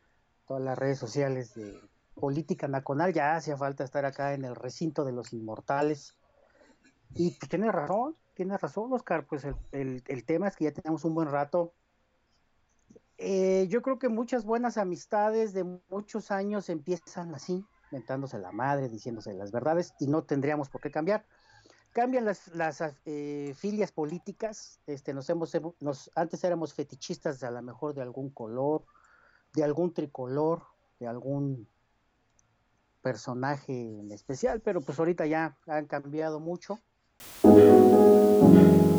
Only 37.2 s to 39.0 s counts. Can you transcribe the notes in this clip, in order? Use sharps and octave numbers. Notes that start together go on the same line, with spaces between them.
G#2 G#3 B3 G#4
F#4
G#4
F#2 E3 G#3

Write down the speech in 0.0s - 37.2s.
todas las redes sociales de política nacional. Ya hacía falta estar acá en el recinto de los inmortales. Y pues tienes razón, tienes razón, Oscar. Pues el, tema es que ya tenemos un buen rato. Eh, yo creo que muchas buenas amistades de muchos años empiezan así, mentándose la madre, diciéndose las verdades, y no tendríamos por qué cambiar cambian las, las eh, filias políticas, este, nos hemos, nos, antes éramos fetichistas a lo mejor de algún color, de algún tricolor, de algún personaje en especial, pero pues ahorita ya han cambiado mucho